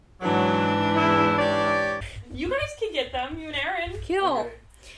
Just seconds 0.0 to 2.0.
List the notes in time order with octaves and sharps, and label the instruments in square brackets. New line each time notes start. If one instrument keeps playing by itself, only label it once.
[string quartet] G#2 E3 D4 [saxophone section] F#3
[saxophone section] E2 E4
G4 C#5 D5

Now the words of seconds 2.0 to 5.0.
You guys can get them, you and Aaron. Kill. Okay.